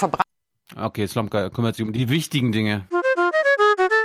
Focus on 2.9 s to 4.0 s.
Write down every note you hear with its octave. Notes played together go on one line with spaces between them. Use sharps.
F4
C5
F4
D#5
C#5
G#4
F#4
A4